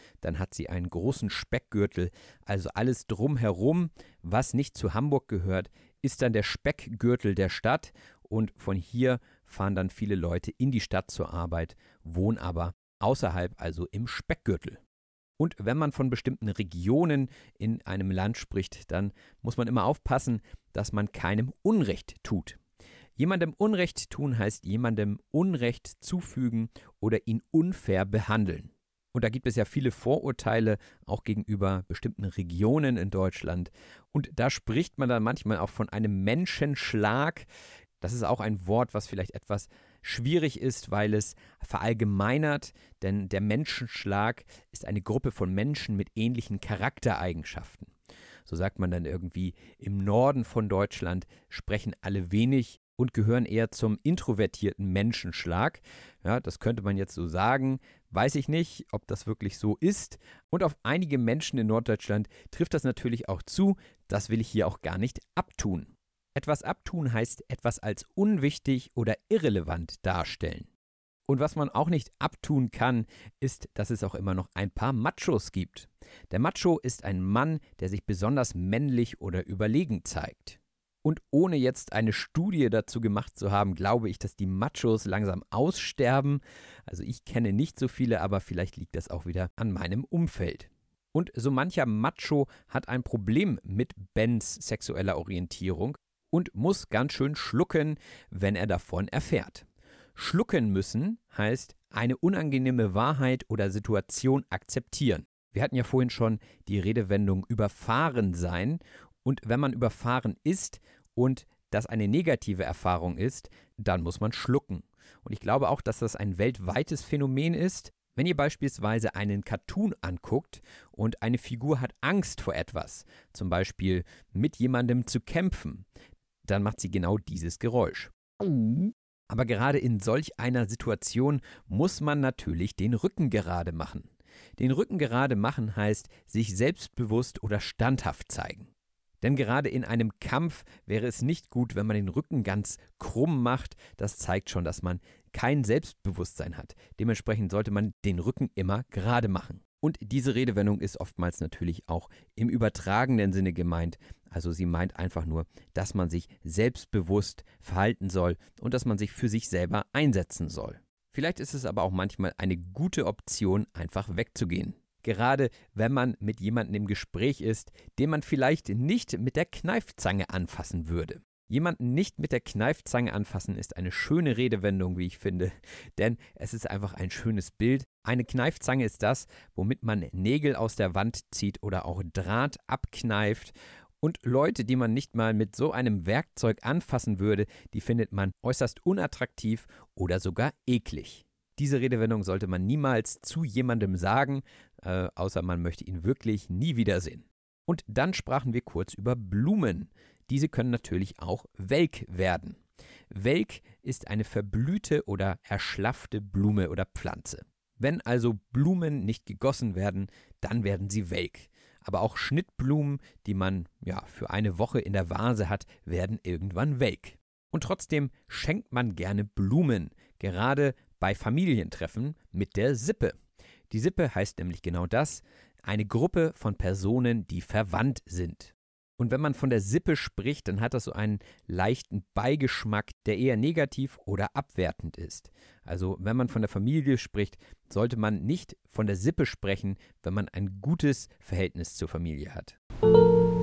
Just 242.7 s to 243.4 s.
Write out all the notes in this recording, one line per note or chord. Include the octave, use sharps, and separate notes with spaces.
A2 F3 A4
A#4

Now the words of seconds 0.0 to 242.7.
dann hat sie einen großen Speckgürtel, also alles drumherum, was nicht zu Hamburg gehört, ist dann der Speckgürtel der Stadt und von hier fahren dann viele Leute in die Stadt zur Arbeit, wohnen aber außerhalb, also im Speckgürtel. Und wenn man von bestimmten Regionen in einem Land spricht, dann muss man immer aufpassen, dass man keinem Unrecht tut. Jemandem Unrecht tun heißt jemandem Unrecht zufügen oder ihn unfair behandeln. Und da gibt es ja viele Vorurteile auch gegenüber bestimmten Regionen in Deutschland. Und da spricht man dann manchmal auch von einem Menschenschlag. Das ist auch ein Wort, was vielleicht etwas schwierig ist, weil es verallgemeinert, denn der Menschenschlag ist eine Gruppe von Menschen mit ähnlichen Charaktereigenschaften. So sagt man dann irgendwie, im Norden von Deutschland sprechen alle wenig und gehören eher zum introvertierten Menschenschlag. Ja, das könnte man jetzt so sagen. Weiß ich nicht, ob das wirklich so ist. Und auf einige Menschen in Norddeutschland trifft das natürlich auch zu. Das will ich hier auch gar nicht abtun. Etwas abtun heißt etwas als unwichtig oder irrelevant darstellen. Und was man auch nicht abtun kann, ist, dass es auch immer noch ein paar Machos gibt. Der Macho ist ein Mann, der sich besonders männlich oder überlegen zeigt. Und ohne jetzt eine Studie dazu gemacht zu haben, glaube ich, dass die Machos langsam aussterben. Also ich kenne nicht so viele, aber vielleicht liegt das auch wieder an meinem Umfeld. Und so mancher Macho hat ein Problem mit Bens sexueller Orientierung und muss ganz schön schlucken, wenn er davon erfährt. Schlucken müssen heißt eine unangenehme Wahrheit oder Situation akzeptieren. Wir hatten ja vorhin schon die Redewendung überfahren sein und wenn man überfahren ist und das eine negative Erfahrung ist, dann muss man schlucken. Und ich glaube auch, dass das ein weltweites Phänomen ist. Wenn ihr beispielsweise einen Cartoon anguckt und eine Figur hat Angst vor etwas, zum Beispiel mit jemandem zu kämpfen, dann macht sie genau dieses Geräusch. Aber gerade in solch einer Situation muss man natürlich den Rücken gerade machen. Den Rücken gerade machen heißt sich selbstbewusst oder standhaft zeigen. Denn gerade in einem Kampf wäre es nicht gut, wenn man den Rücken ganz krumm macht. Das zeigt schon, dass man kein Selbstbewusstsein hat. Dementsprechend sollte man den Rücken immer gerade machen. Und diese Redewendung ist oftmals natürlich auch im übertragenen Sinne gemeint. Also sie meint einfach nur, dass man sich selbstbewusst verhalten soll und dass man sich für sich selber einsetzen soll. Vielleicht ist es aber auch manchmal eine gute Option, einfach wegzugehen. Gerade wenn man mit jemandem im Gespräch ist, den man vielleicht nicht mit der Kneifzange anfassen würde. Jemanden nicht mit der Kneifzange anfassen ist eine schöne Redewendung, wie ich finde, denn es ist einfach ein schönes Bild. Eine Kneifzange ist das, womit man Nägel aus der Wand zieht oder auch Draht abkneift. Und Leute, die man nicht mal mit so einem Werkzeug anfassen würde, die findet man äußerst unattraktiv oder sogar eklig. Diese Redewendung sollte man niemals zu jemandem sagen, äh, außer man möchte ihn wirklich nie wiedersehen. Und dann sprachen wir kurz über Blumen. Diese können natürlich auch welk werden. Welk ist eine verblühte oder erschlaffte Blume oder Pflanze. Wenn also Blumen nicht gegossen werden, dann werden sie welk. Aber auch Schnittblumen, die man ja für eine Woche in der Vase hat, werden irgendwann welk. Und trotzdem schenkt man gerne Blumen, gerade bei Familientreffen mit der Sippe. Die Sippe heißt nämlich genau das, eine Gruppe von Personen, die verwandt sind. Und wenn man von der Sippe spricht, dann hat das so einen leichten Beigeschmack, der eher negativ oder abwertend ist. Also wenn man von der Familie spricht, sollte man nicht von der Sippe sprechen, wenn man ein gutes Verhältnis zur Familie hat.